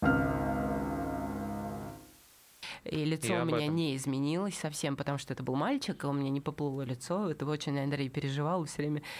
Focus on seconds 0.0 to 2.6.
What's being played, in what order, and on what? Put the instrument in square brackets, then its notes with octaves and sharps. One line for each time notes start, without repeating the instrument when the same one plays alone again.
[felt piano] G#1 C#2 F6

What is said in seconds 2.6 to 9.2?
и лицо Я у меня этом. не изменилось изменилось совсем, потому что это был мальчик, и у меня не поплыло лицо. Это очень Андрей переживал, все время